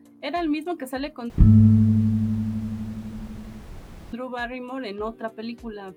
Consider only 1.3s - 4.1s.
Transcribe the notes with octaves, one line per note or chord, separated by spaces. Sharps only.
G#2 A3